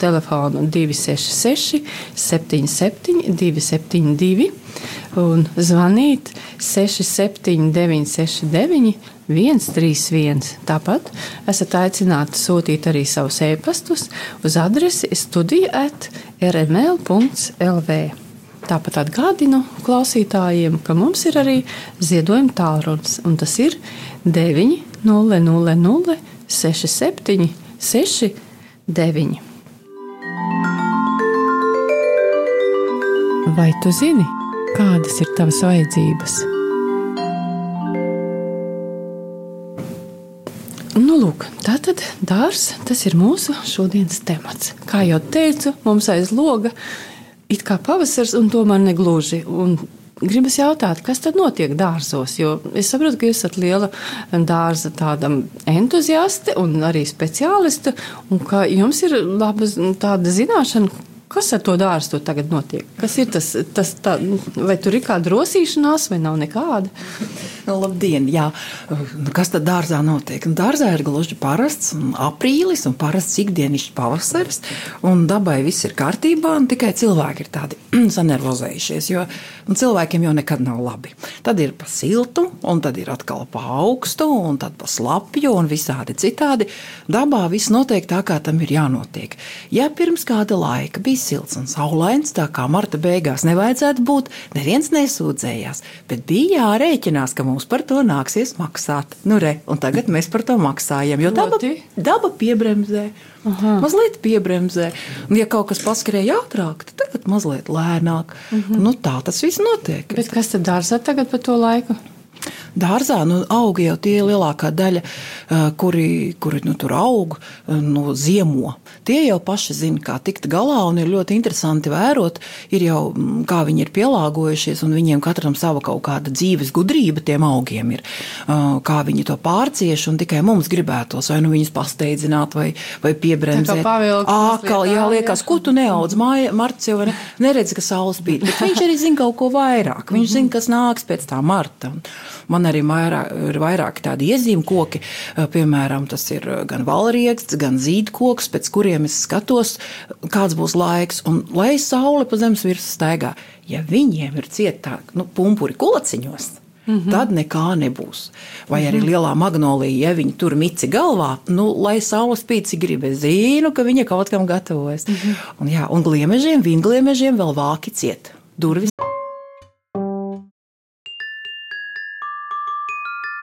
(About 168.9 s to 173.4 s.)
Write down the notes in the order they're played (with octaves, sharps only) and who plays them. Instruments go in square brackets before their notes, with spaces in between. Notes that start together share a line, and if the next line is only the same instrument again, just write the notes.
[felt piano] C#5 C6
G3
[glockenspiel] F7
A6
F7
G#6
A6
D6
D6
D6
D#7
F6
A6